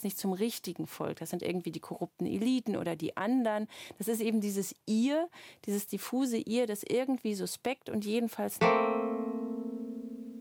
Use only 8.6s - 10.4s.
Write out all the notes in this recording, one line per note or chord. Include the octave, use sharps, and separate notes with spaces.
A3 A#3 C4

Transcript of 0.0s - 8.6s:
nicht zum richtigen Volk. Das sind irgendwie die korrupten Eliten oder die anderen. Das ist eben dieses Ihr, dieses diffuse Ihr, das irgendwie suspekt und jedenfalls